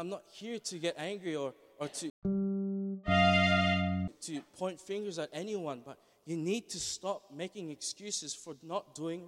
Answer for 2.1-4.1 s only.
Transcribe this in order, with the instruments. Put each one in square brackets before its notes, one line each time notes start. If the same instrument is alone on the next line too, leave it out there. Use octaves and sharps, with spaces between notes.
[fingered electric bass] G3
[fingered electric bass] F#2 [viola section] D#5 F5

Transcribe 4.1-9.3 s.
to point fingers at anyone, but you need to stop making excuses for not doing